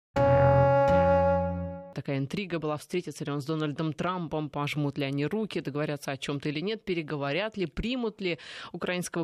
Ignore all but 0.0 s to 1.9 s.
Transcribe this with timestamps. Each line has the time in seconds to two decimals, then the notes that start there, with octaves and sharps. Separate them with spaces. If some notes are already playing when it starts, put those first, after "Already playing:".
0.16 F1 B2 C#4
0.88 F2 F3